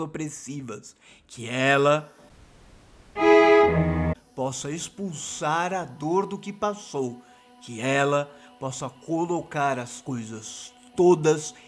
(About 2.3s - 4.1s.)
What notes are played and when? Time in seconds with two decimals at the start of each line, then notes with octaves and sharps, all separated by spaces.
3.19 E4 G#4
3.67 E2 D#3